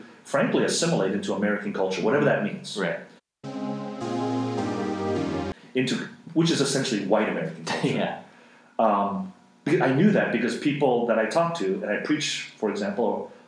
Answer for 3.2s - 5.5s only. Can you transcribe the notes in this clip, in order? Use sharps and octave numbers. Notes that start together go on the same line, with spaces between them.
C#3 G#3 C4
A#2 G#3 C4 F4 G#4
G2 G3 A#3 D#4 G4
F2 D#3 G3 C#4 F4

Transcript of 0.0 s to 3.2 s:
frankly assimilate into American culture, whatever that means, Right.